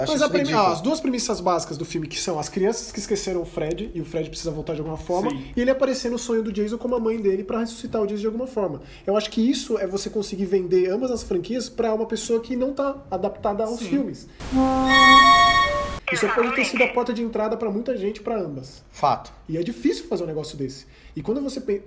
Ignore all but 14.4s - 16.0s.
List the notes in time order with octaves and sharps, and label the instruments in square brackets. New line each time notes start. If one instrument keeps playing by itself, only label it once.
[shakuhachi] C4
[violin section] C#6 A#6
[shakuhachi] F5
D5